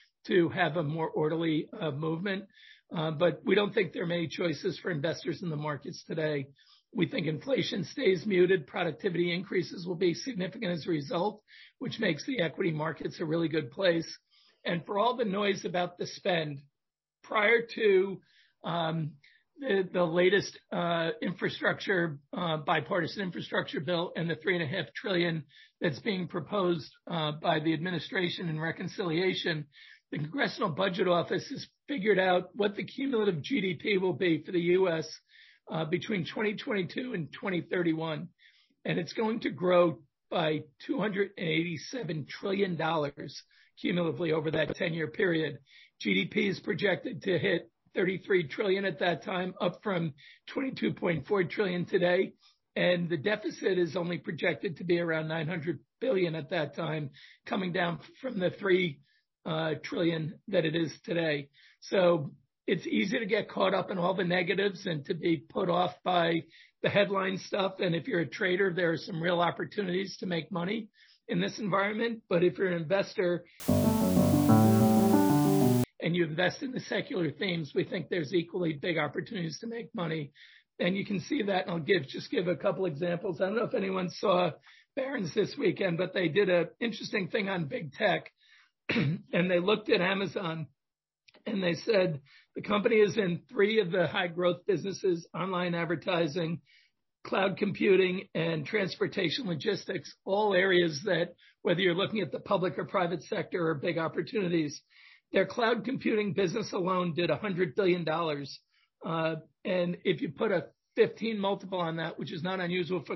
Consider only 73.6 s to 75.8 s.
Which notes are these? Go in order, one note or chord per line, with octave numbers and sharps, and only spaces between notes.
G1
A3
F#2
G1
D3
A2
G3
A2
G3
D4
D3
G3
B2